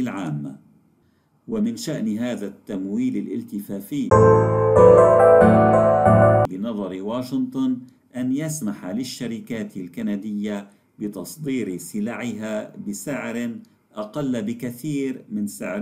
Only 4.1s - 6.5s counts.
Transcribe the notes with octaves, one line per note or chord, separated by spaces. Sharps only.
A1 A2 F#3 A3 A4 C5
A1 A2 F#3 A3 B4 D5
C5 E5
E5 G5
A1 A2 F#3 A3 D5 F#5
C5 E5
A1 A2 F#3 A3 D5 F#5
D5 F#5